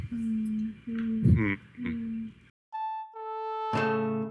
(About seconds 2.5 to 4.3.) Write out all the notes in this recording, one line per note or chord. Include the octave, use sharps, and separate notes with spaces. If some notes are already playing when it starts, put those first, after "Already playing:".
A5
A4
A2 C#3 A3